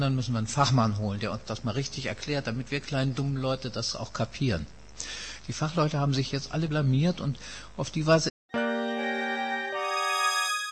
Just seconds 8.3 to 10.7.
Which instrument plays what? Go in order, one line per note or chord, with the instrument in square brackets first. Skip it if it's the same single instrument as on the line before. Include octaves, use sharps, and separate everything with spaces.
[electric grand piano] A#3 D5 F#6 [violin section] G4 G6 A#6
[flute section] C#5 G5 G#5
[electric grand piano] D5 [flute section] F#5 A#5 D6 [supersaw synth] D#6 G#6